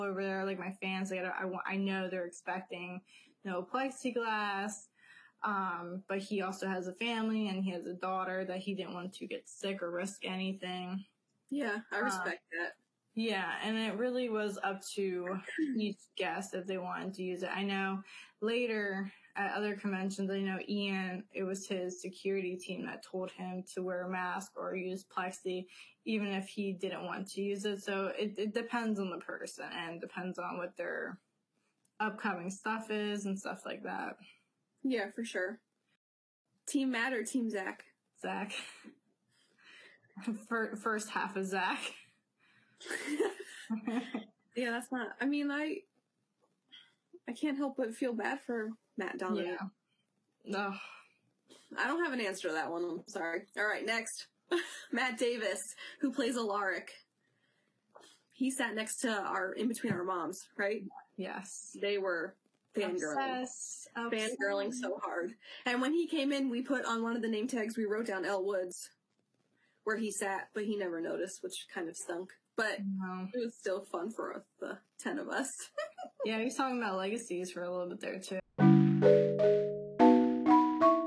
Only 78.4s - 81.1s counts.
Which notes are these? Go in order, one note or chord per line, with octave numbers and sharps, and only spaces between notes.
D3 G3 C#4 E4
G#4 B4 C5 D5
G#4 D#5
B3 D#4 F#4 B4 F5 A5
D#4 F#5 B5
E4 E5 C#6